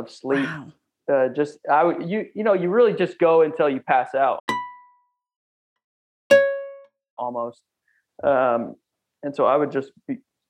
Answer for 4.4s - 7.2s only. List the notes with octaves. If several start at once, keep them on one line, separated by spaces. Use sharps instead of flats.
B5
C#5